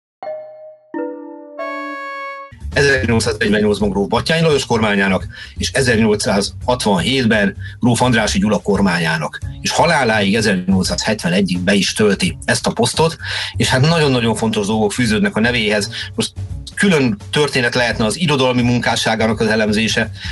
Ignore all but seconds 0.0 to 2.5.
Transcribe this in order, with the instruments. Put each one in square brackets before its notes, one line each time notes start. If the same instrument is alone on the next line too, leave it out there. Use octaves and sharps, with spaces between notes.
[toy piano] D#5 G5
[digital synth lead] D4 [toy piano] E4 B4
[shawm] C#5 [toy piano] E5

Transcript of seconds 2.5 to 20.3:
1848-ban gróf Batyány Lajos kormányának, és 1867-ben gróf Andrási Gyula kormányának. És haláláig 1871-ig be is tölti ezt a posztot, és hát nagyon-nagyon fontos dolgok fűződnek a nevéhez. Most külön történet lehetne az irodalmi munkásságának az elemzése,